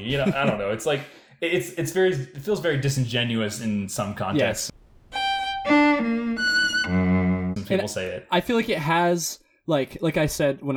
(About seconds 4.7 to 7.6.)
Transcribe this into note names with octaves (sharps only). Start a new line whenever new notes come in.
G5
D4
A#3
F#6
F#2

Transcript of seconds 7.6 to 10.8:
when people And- say it I feel like it has like like I said when